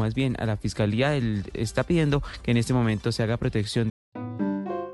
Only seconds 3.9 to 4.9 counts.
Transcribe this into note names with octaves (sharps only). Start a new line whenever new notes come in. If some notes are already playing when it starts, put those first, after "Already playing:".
A2 B3
G3 D4
F4 F#4 C5